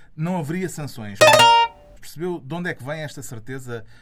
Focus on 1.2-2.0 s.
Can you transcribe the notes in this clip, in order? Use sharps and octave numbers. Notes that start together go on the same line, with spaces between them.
D#5
A5
D#5
A#4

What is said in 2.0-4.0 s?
Percebeu de onde é que vem esta certeza